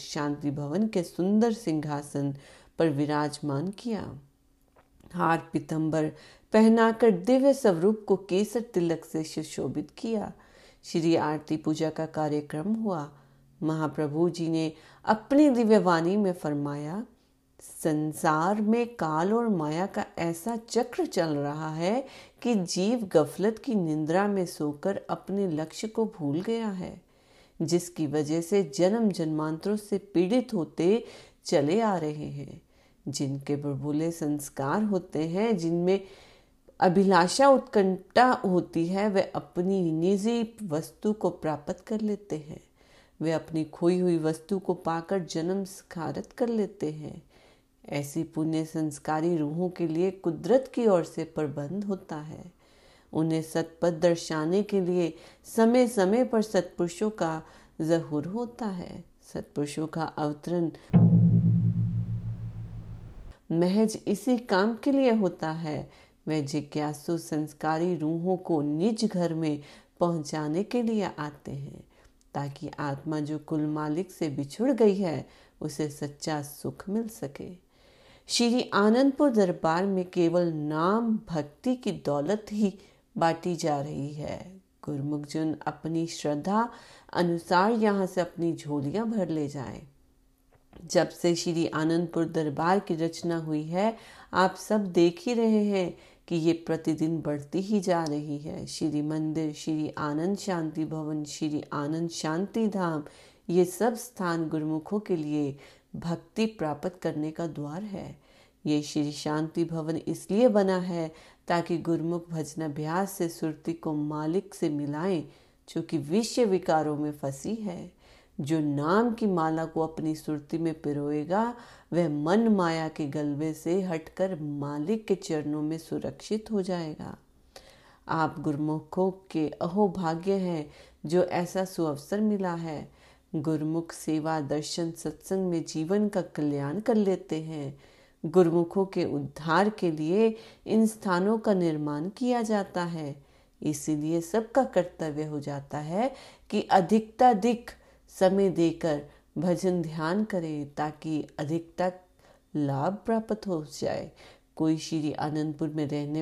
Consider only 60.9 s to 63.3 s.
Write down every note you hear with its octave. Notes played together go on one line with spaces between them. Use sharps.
A1 A#2 E3 F3